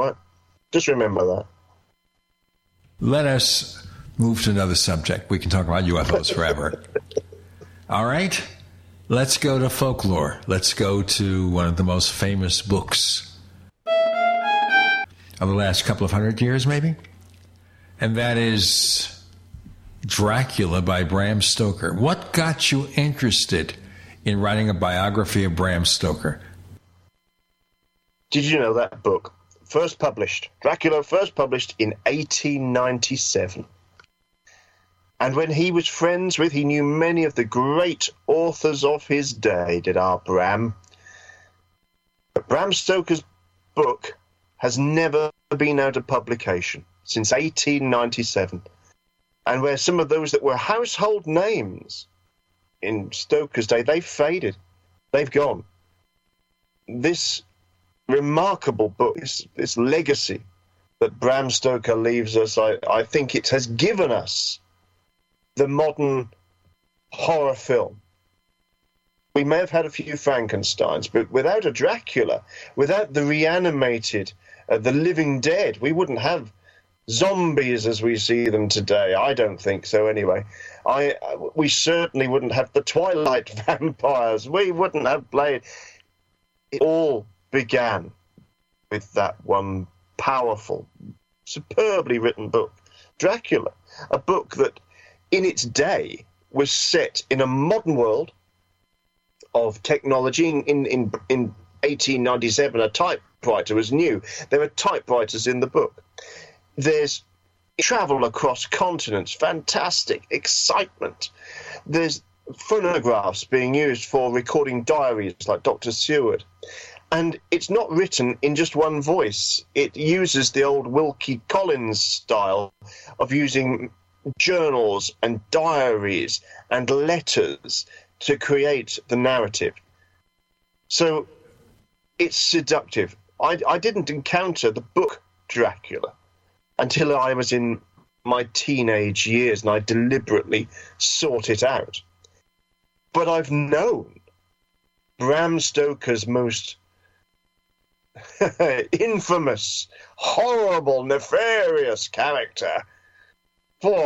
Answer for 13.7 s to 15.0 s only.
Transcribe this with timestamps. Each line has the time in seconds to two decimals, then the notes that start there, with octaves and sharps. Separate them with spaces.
13.87 E5
14.15 F5
14.43 G#5
14.70 G5